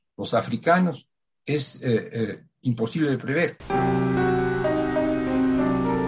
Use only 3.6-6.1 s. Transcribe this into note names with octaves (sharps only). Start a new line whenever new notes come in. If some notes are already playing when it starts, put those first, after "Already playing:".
C2 C3 F#3 G4
F#4
D#4
D#4
C4
C2 C3 F#3 D4
A#4
A4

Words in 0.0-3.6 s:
los africanos, es eh, eh, imposible de prever.